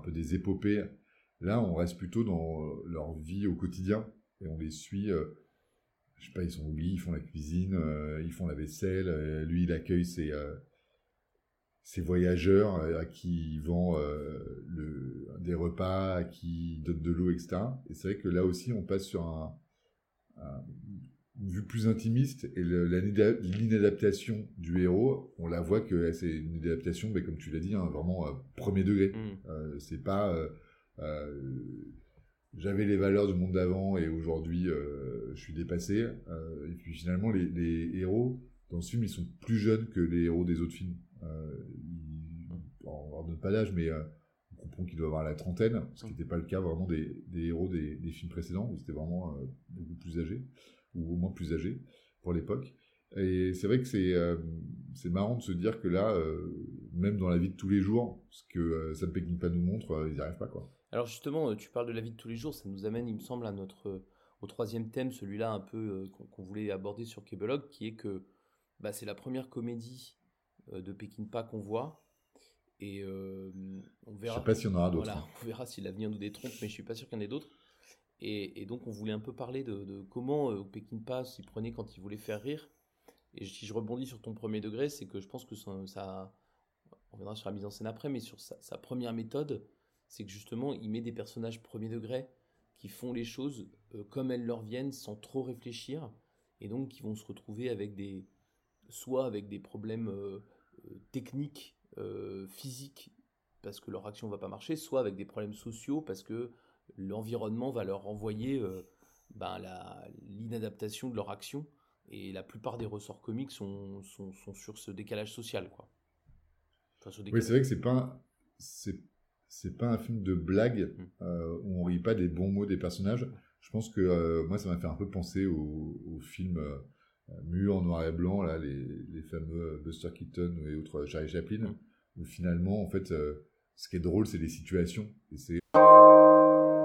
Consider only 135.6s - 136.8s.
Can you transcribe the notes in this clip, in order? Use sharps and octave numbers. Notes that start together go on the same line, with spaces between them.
D#3 D#4 C5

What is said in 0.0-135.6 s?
peu des épopées, là on reste plutôt dans euh, leur vie au quotidien et on les suit. euh, je sais pas, ils sont au lit, ils font la cuisine, euh, ils font la vaisselle. euh, lui, il accueille ses ses voyageurs à qui il vend le, des repas, à qui il donne de l'eau, etc. Et c'est vrai que là aussi, on passe sur un, un- une vue plus intimiste et l'inadaptation du héros, on la voit que c'est une adaptation, mais comme tu l'as dit, hein, vraiment euh, premier degré. Mm. Euh, c'est pas euh, j'avais les valeurs du monde d'avant et aujourd'hui euh, je suis dépassé. Euh, et puis finalement les, les héros dans ce film ils sont plus jeunes que les héros des autres films. Euh, ils, on leur donne pas d'âge mais euh, on comprend qu'ils doivent avoir la trentaine, ce qui n'était pas le cas vraiment des, des héros des, des films précédents où c'était vraiment euh, beaucoup plus âgés ou au moins plus âgés pour l'époque. Et c'est vrai que c'est euh, c'est marrant de se dire que là, euh, même dans la vie de tous les jours, ce que euh, Sam Peckinpah nous montre, euh, ils n'y arrivent pas quoi. Alors justement, euh, tu parles de la vie de tous les jours, ça nous amène, il me semble, à notre euh, au troisième thème, celui-là un peu euh, qu'on voulait aborder sur Kebelog, qui est que bah, c'est la première comédie de Peckinpah qu'on voit, et euh, on Je verra. sais pas s'il y en aura d'autres. Voilà, on verra si l'avenir nous détrompe, mais je suis pas sûr qu'il y en ait d'autres. Et, et donc on voulait un peu parler de, de comment euh, Peckinpah s'y prenait quand il voulait faire rire. Et si je rebondis sur ton premier degré, c'est que je pense que ça, ça- on reviendra sur la mise en scène après, mais sur sa, sa première méthode, c'est que justement il met des personnages premier degré qui font les choses euh, comme elles leur viennent sans trop réfléchir, et donc qui vont se retrouver avec des, soit avec des problèmes euh, euh, techniques, euh, physiques, parce que leur action va pas marcher, soit avec des problèmes sociaux, parce que l'environnement va leur renvoyer euh, ben, l'inadaptation de leur action. Et la plupart des ressorts comiques sont, sont, sont sur ce décalage social, quoi. Enfin, ce Oui, c'est vrai que c'est pas c'est c'est pas un film de blague Mm. euh, où on rit pas des bons mots des personnages. Je pense que euh, moi ça m'a fait un peu penser au, au film euh, en noir et blanc là les, les fameux Buster Keaton et autres Charlie Chaplin Mm. où finalement en fait euh, ce qui est drôle c'est les situations et c'est